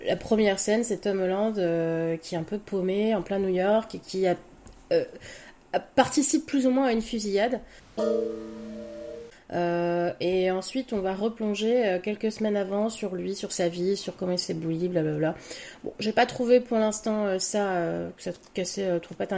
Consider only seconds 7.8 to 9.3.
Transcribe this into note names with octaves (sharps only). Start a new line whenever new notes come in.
A3 E4 A#4 D5 D#5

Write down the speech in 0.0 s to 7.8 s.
La première scène, c'est Tom Holland euh, qui est un peu paumé en plein New York et qui a, euh, a- participe plus ou moins à une fusillade.